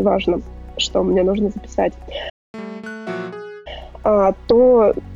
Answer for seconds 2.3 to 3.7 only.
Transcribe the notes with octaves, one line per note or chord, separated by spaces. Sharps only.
G3 A3
A3 F#6
A#2 F3 F#3 F#4 E5
G#4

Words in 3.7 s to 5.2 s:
а, то